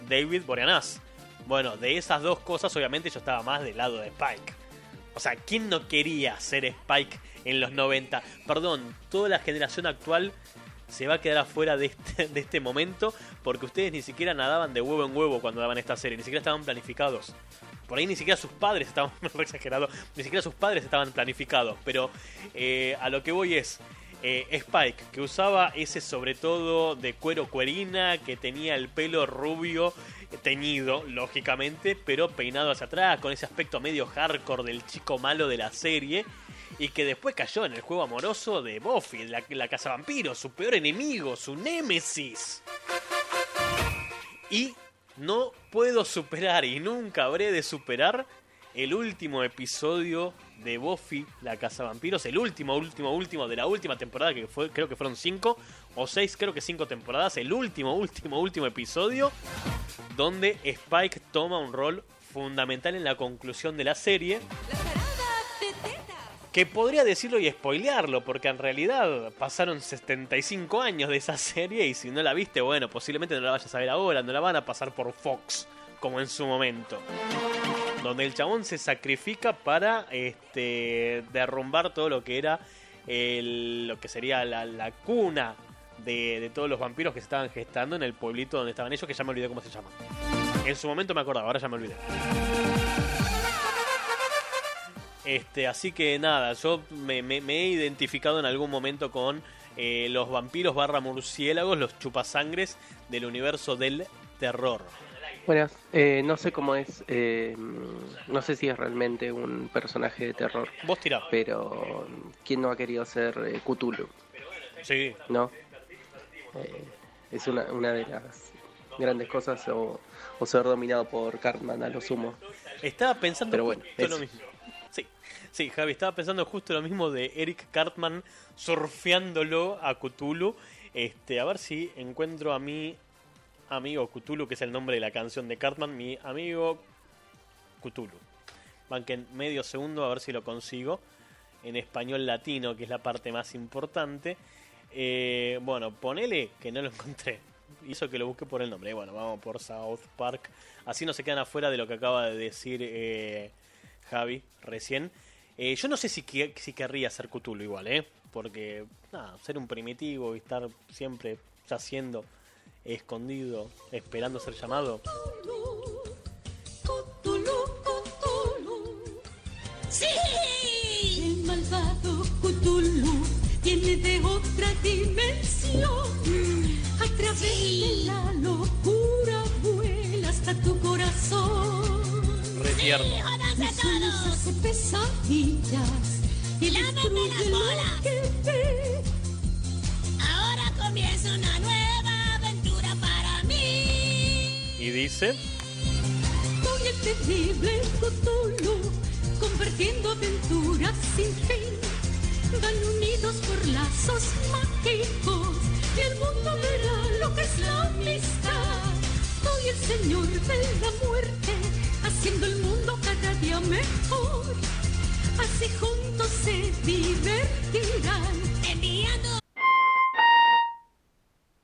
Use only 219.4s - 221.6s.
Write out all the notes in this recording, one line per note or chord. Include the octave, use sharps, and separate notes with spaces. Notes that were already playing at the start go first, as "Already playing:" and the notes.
C6
A#5